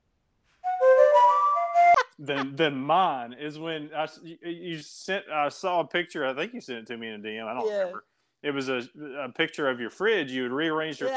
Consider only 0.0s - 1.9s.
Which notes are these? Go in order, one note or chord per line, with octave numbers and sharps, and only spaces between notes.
F#5
C5
D5
B5
D6
F5
F5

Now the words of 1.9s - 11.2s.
than than mine is when you, you sent I saw a picture. I think you sent it to me in a DM. I don't Yeah. remember. It was a, a picture of your fridge. You had rearranged your Yeah.